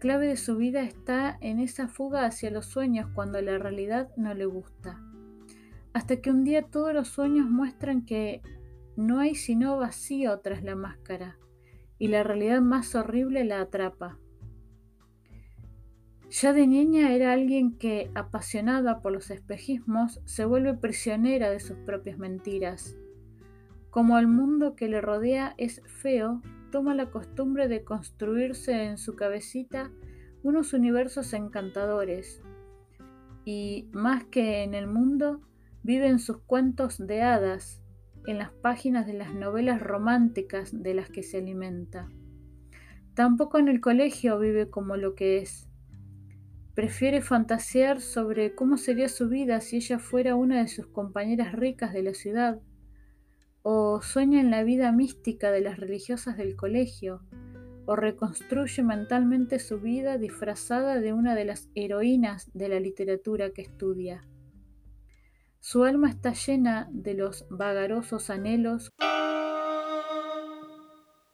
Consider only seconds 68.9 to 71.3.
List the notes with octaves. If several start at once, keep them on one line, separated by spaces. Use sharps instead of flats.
D#4 G4 E5 F#5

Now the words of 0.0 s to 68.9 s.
clave de su vida está en esa fuga hacia los sueños cuando la realidad no le gusta. Hasta que un día todos los sueños muestran que no hay sino vacío tras la máscara, y la realidad más horrible la atrapa. Ya de niña era alguien que, apasionada por los espejismos, se vuelve prisionera de sus propias mentiras. Como el mundo que le rodea es feo, toma la costumbre de construirse en su cabecita unos universos encantadores, y más que en el mundo, vive en sus cuentos de hadas, en las páginas de las novelas románticas de las que se alimenta. Tampoco en el colegio vive como lo que es. Prefiere fantasear sobre cómo sería su vida si ella fuera una de sus compañeras ricas de la ciudad, o sueña en la vida mística de las religiosas del colegio, o reconstruye mentalmente su vida disfrazada de una de las heroínas de la literatura que estudia. Su alma está llena de los vagarosos anhelos